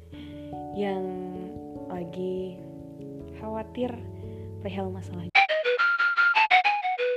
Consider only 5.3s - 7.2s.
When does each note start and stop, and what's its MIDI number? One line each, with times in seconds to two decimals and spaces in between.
5.35 5.44 79
5.49 5.63 75
5.64 5.75 71
5.78 5.97 89
5.98 6.15 89
6.16 6.34 89
6.35 6.44 81
6.51 6.60 78
6.65 6.81 80
6.83 6.95 78
6.98 7.14 71